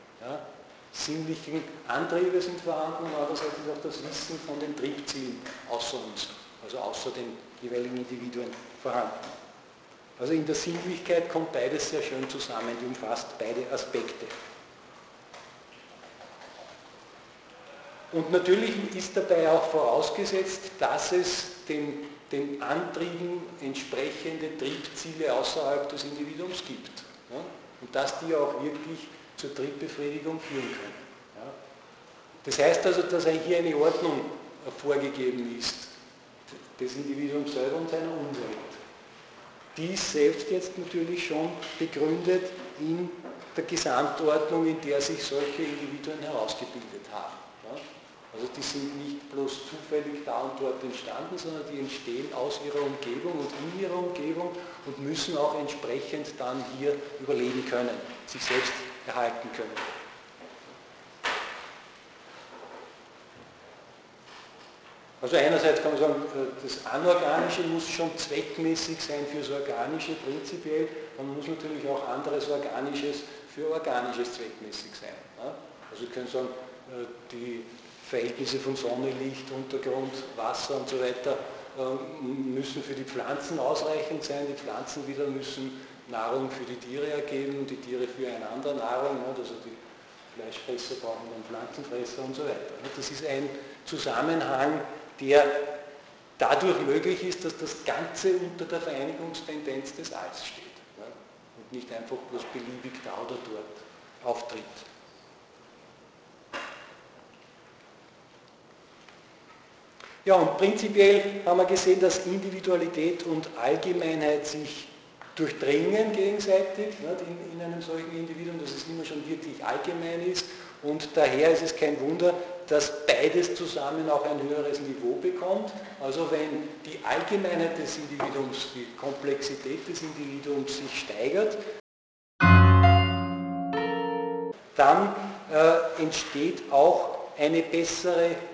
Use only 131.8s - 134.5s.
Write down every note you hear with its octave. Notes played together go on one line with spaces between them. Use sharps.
F#2 F3 C#4 C6 D#6 F#6
F5
A4 A#4